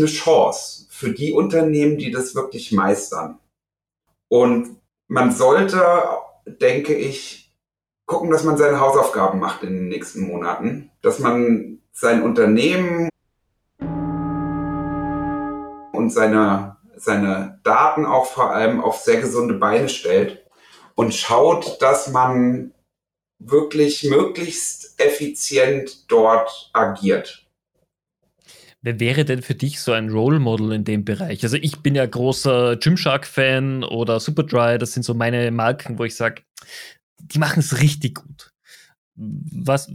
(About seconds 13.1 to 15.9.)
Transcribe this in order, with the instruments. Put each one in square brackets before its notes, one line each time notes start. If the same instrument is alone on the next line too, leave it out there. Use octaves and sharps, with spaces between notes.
[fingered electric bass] D1 E3 C#4 [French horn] D4 [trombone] G#4